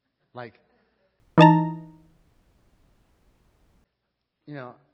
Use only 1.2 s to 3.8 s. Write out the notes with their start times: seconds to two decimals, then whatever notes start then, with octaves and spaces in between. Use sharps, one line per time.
1.38 E3 D#4 A5 A#5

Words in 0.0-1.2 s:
Like,